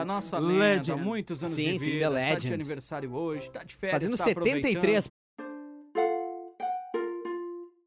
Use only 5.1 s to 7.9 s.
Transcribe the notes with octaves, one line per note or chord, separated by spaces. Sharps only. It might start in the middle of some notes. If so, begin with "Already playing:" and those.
D4 C5
F4 A4 F5 F#5
F#5 G5
F4 A#4
F4